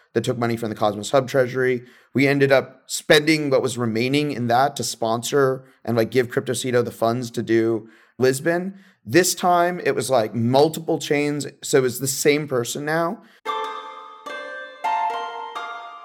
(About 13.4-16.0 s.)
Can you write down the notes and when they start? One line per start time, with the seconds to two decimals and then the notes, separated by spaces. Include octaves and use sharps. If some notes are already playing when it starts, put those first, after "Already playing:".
13.45 A4 C5 C6 D6
13.64 D#6
14.26 C5 D5
14.84 F5 A5 A#5 C6
15.10 A#4 C6
15.55 F5 D6 D#6